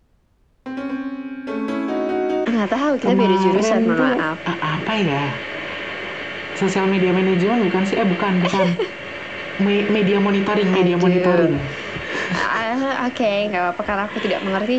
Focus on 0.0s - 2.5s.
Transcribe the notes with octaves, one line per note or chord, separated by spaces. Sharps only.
C4
C#4
C4
A3 C#4
C#4 E4
D#4 F#4
D#4 F#4
D#4 F#4